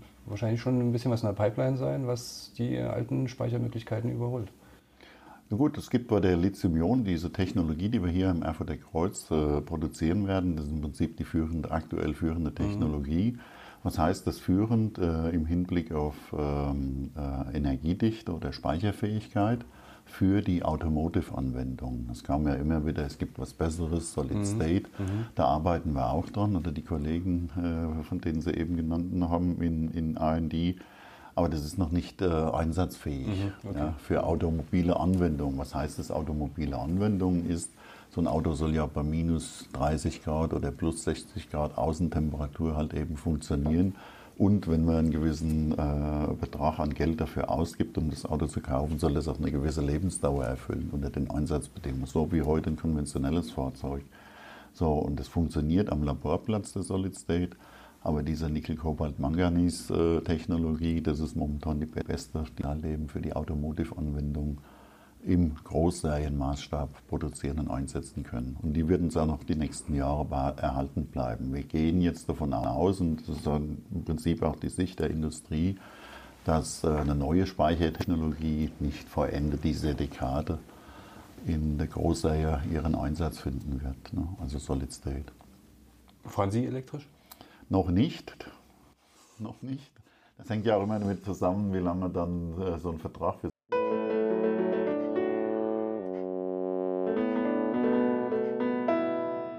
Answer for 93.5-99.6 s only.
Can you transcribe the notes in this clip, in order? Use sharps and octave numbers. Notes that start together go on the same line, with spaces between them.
A2 B4
A3
A3
F#3
A3
F#3
A3
A2 D4
F#4
F#2
A3
A2 B3
B3
D4
B2 B3
A3
B3
B2 A3
B3
E4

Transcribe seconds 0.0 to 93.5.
wahrscheinlich schon ein bisschen was in der Pipeline sein, was die alten Speichermöglichkeiten überholt. Na gut, es gibt bei der Lithium-Ionen diese Technologie, die wir hier im Erfurter Kreuz äh, produzieren werden. Das ist im Prinzip die führende, aktuell führende Technologie. Mhm. Was heißt das führend äh, im Hinblick auf ähm, äh, Energiedichte oder Speicherfähigkeit? für die Automotive-Anwendung. Es kam ja immer wieder, es gibt was Besseres, Solid mhm. State. Mhm. Da arbeiten wir auch dran, oder die Kollegen, äh, von denen Sie eben genannt haben, in, in RD. Aber das ist noch nicht äh, einsatzfähig mhm. okay. ja, für automobile Anwendungen. Was heißt das automobile Anwendung? Ist, so ein Auto soll ja bei minus 30 Grad oder plus 60 Grad Außentemperatur halt eben funktionieren. Und wenn man einen gewissen äh, Betrag an Geld dafür ausgibt, um das Auto zu kaufen, soll es auch eine gewisse Lebensdauer erfüllen unter den Einsatzbedingungen. So wie heute ein konventionelles Fahrzeug. So, und das funktioniert am Laborplatz der Solid State. Aber diese Nickel-Cobalt-Manganis-Technologie, das ist momentan die beste, die halt eben für die Automotive-Anwendung im Großserienmaßstab produzieren und einsetzen können. Und die werden auch noch die nächsten Jahre erhalten bleiben. Wir gehen jetzt davon aus, und das ist im Prinzip auch die Sicht der Industrie, dass äh, eine neue Speichertechnologie nicht vor Ende dieser Dekade in der Großserie ihren Einsatz finden wird. Ne? Also Solid State. Fahren Sie elektrisch? Noch nicht. Noch nicht. Das hängt ja auch immer damit zusammen, wie lange dann äh, so ein Vertrag für